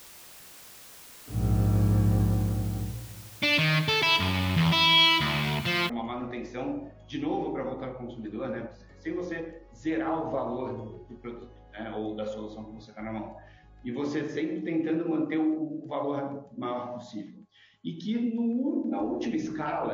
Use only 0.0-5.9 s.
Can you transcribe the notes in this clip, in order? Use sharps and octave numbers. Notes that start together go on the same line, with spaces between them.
A#1 G#2
D4
D#3
A4
E4
F#2
E2
E4
D2
F3